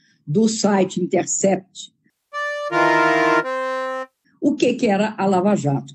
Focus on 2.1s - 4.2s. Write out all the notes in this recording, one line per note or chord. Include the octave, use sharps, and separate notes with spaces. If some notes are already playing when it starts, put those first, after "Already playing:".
D5
D#3 E3 F4 A#4
C4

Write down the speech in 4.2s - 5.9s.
o que, que era a Lava Jato,